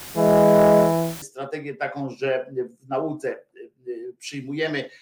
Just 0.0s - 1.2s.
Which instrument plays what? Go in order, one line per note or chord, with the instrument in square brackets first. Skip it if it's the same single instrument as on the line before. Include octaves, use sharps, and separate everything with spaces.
[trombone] E3 [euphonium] G#3